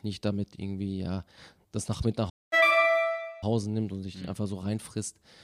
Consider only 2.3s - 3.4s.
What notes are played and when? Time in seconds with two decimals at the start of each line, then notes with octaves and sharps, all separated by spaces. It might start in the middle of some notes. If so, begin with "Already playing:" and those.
2.53 E5
2.62 D6
2.72 E5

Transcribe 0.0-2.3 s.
nicht damit irgendwie, ja, das nach mit nach